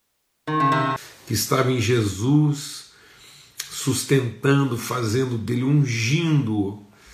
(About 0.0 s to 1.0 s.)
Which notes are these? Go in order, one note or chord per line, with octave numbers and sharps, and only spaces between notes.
D#3
C#3
C3